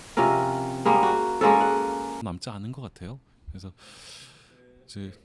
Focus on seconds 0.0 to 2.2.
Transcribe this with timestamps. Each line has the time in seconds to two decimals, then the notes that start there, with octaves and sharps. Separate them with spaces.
0.17 C3 F3 C#4 A#4
0.85 G3 G#3 A#3
1.03 F#4
1.41 G#3 A#3 C#4 A4
1.61 F#5